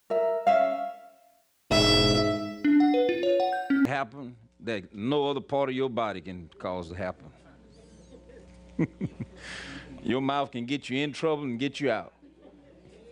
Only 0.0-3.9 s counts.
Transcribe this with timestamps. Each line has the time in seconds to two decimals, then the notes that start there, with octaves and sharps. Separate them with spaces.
0.10 A#4 E5
0.47 C#4 E5 F5
1.71 E1 G#2 E5
2.65 D4
2.80 F#5
2.94 B4
3.09 F4
3.23 C#5
3.40 F#5
3.53 G6
3.70 C#4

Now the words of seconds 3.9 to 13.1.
happen that no other part of your body can cause to happen. your mouth can get you in trouble and get you out.